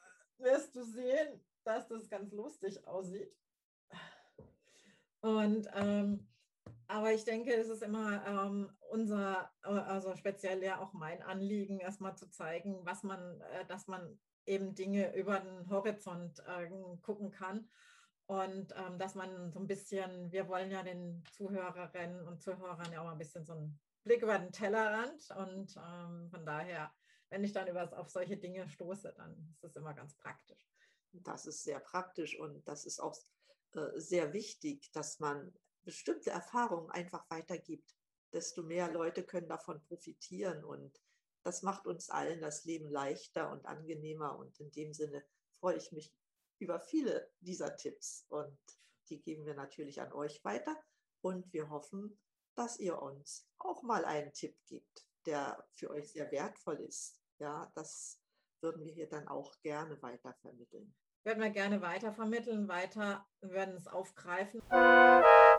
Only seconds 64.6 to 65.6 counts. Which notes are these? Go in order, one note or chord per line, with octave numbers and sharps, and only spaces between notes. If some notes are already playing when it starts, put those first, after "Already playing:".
B3 F4 C5 F#5
A#4 C5 D#5 E5 G#5